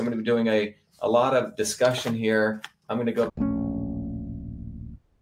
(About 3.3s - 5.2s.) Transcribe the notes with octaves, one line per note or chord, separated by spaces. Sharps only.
D1 A#1 A3 C#4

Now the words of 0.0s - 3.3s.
I'm going to be doing a, a lot of discussion here. I'm going to go